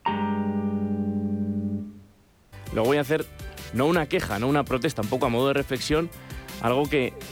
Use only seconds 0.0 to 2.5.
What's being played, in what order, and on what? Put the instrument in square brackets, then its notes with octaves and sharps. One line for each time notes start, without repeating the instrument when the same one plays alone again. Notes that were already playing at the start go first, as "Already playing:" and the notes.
[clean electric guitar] G2 G#3 G4 A#5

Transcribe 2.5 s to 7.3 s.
Lo voy a hacer no una queja, no una protesta, un poco a modo de reflexión, algo que